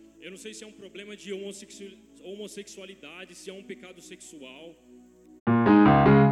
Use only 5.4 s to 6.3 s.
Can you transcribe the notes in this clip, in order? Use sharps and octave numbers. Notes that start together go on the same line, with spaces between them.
A#2
G#3 D#4
C#2
C#3 G#3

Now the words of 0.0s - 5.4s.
Eu não sei se é um problema de homossexualidade, se é um pecado sexual.